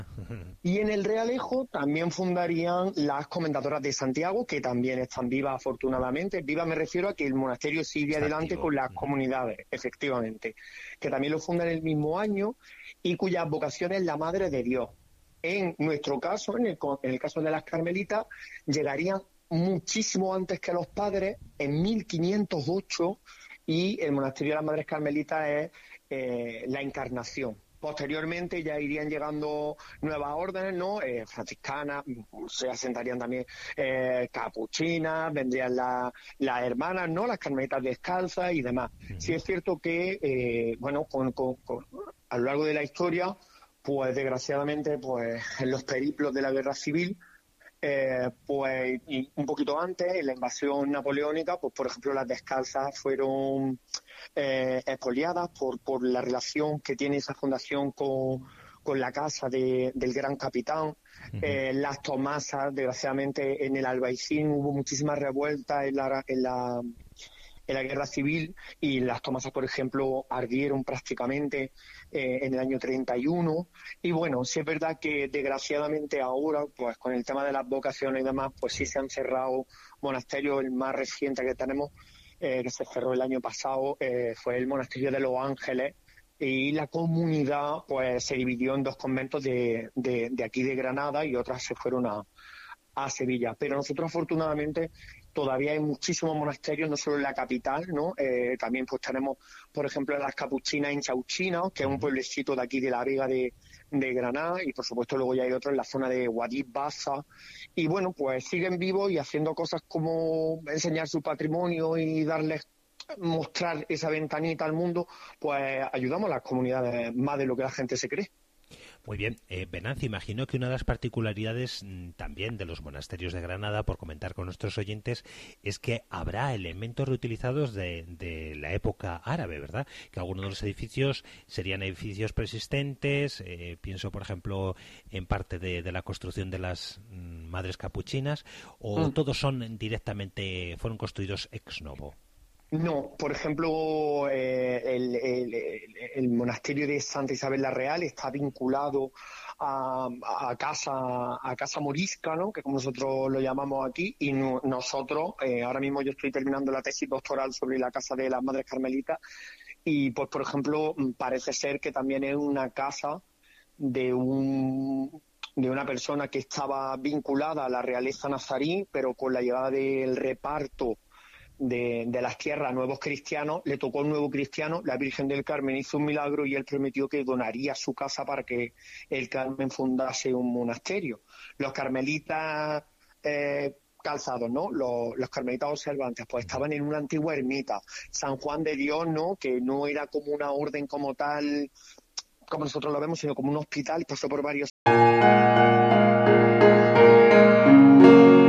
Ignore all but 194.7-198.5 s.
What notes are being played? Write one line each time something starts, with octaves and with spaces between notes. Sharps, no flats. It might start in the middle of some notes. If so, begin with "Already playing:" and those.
A#2 G#5
G#3 F#5
A#2 F#5
G#3 F5
A#2 G#4
G#3 G#4
A#2 A#4
G#3
C#3
F#3 A#3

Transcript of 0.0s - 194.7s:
y en el Realejo también fundarían las comentadoras de Santiago, que también están vivas afortunadamente. Viva me refiero a que el monasterio sigue adelante con las comunidades, efectivamente, que también lo fundan el mismo año y cuya vocación es la Madre de Dios. En nuestro caso, en el, en el caso de las Carmelitas, llegarían muchísimo antes que los padres, en 1508, y el monasterio de las Madres Carmelitas es eh, la encarnación. Posteriormente ya irían llegando nuevas órdenes, ¿no? Eh, franciscanas, se asentarían también eh, capuchinas, vendrían las hermanas, ¿no? Las carmelitas descalzas y demás. Sí es cierto que, eh, bueno, con, a lo largo de la historia, pues desgraciadamente, pues en los periplos de la guerra civil, eh, pues un poquito antes, en la invasión napoleónica, pues por ejemplo las descalzas fueron eh, expoliadas por, por la relación que tiene esa fundación con, con la casa de, del gran capitán. eh, las Tomasas, desgraciadamente en el Albaicín hubo muchísimas revueltas en la, en la, en la guerra civil y las Tomasas, por ejemplo, ardieron prácticamente eh, en el año 31. Y bueno, sí es verdad que desgraciadamente ahora, pues con el tema de las vocaciones y demás, pues sí se han cerrado monasterios. El más reciente que tenemos, eh, que se cerró el año pasado, eh, fue el monasterio de Los Ángeles. Y la comunidad, pues se dividió en dos conventos de, de, de aquí de Granada y otras se fueron a, a Sevilla. Pero nosotros afortunadamente todavía hay muchísimos monasterios, no solo en la capital, ¿no? Eh, también pues tenemos, por ejemplo, las capuchinas en Chauchina, que es un pueblecito de aquí de la Vega de, de Granada, y por supuesto luego ya hay otros en la zona de Guadix, Baza, y bueno, pues siguen vivos y haciendo cosas como enseñar su patrimonio y darles mostrar esa ventanita al mundo, pues ayudamos a las comunidades más de lo que la gente se cree. Muy bien, eh, Venancio, imagino que una de las particularidades mm, también de los monasterios de Granada, por comentar con nuestros oyentes, es que habrá elementos reutilizados de, de la época árabe, ¿verdad? Que algunos de los edificios serían edificios persistentes, eh, pienso por ejemplo en parte de, de la construcción de las mm, madres capuchinas, o Mm. todos son directamente, fueron construidos ex novo. No, por ejemplo, eh, el, monasterio de Santa Isabel la Real está vinculado a, casa a casa morisca, ¿no? Que como nosotros lo llamamos aquí, y nosotros eh, ahora mismo yo estoy terminando la tesis doctoral sobre la casa de las Madres Carmelitas y pues por ejemplo parece ser que también es una casa de un de una persona que estaba vinculada a la realeza nazarí, pero con la llegada del reparto de, las tierras nuevos cristianos, le tocó un nuevo cristiano, la Virgen del Carmen hizo un milagro y él prometió que donaría su casa para que el Carmen fundase un monasterio. Los carmelitas eh, calzados, ¿no? Los, los, carmelitas observantes, pues estaban en una antigua ermita. San Juan de Dios, ¿no? Que no era como una orden como tal como nosotros lo vemos, sino como un hospital, pasó por varios